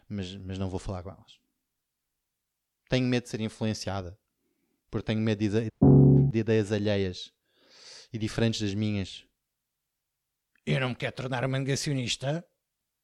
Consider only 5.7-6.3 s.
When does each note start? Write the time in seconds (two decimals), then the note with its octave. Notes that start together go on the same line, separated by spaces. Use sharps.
5.81 C#2 C#3 F#3 B3